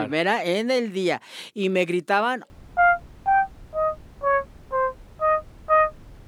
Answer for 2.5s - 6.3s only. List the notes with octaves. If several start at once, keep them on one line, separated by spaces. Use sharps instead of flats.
F5
G5
D#5
C#5
C5
D#5
D#5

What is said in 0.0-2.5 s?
primera en el día. Y me gritaban